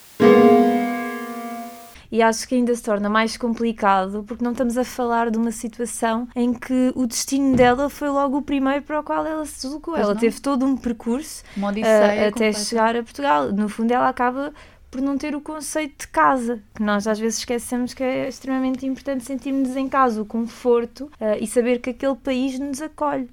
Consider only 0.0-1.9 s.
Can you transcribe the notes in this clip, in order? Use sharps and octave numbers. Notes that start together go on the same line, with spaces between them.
G#3 A#3 B3